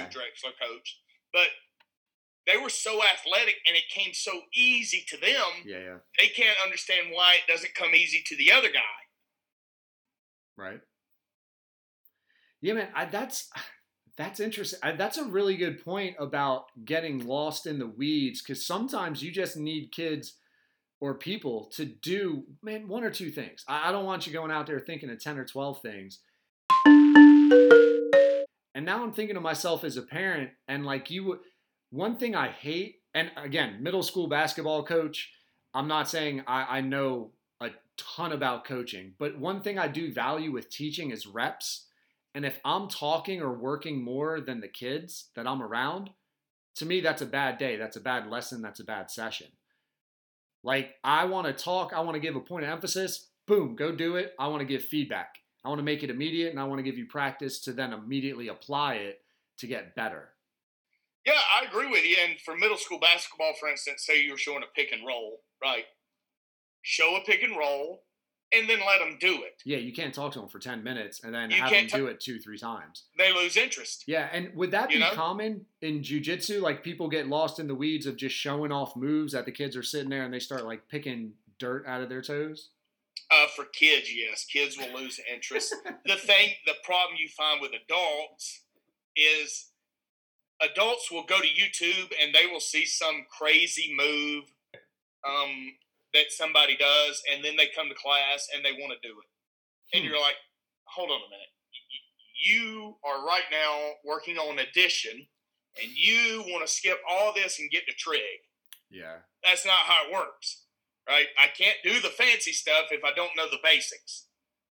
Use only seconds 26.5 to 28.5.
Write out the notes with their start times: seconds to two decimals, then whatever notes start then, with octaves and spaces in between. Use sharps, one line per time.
26.70 C6
26.86 D4
27.16 D4
27.51 B4
27.71 A#4
28.13 C#5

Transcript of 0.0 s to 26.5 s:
who Drexler coached. But they were so athletic, and it came so easy to them. Yeah, yeah. They can't understand why it doesn't come easy to the other guy. Right. Yeah, man. I, that's that's interesting. I, that's a really good point about getting lost in the weeds because sometimes you just need kids or people to do man one or two things. I, I don't want you going out there thinking of ten or twelve things.